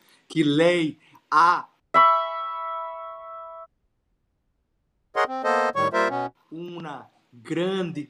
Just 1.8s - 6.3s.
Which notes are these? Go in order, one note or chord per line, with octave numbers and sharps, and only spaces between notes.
E5 B5 C#6
G#4 A#4 C#5 D#5 F#5 C6
C4
A#3 B3 A4 C5 D#5
A2 D#3 G3 C#5 C#6
G3 A#3 F4 A#4 C5 E5
B2 B3 C#4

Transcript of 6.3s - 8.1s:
uma grande,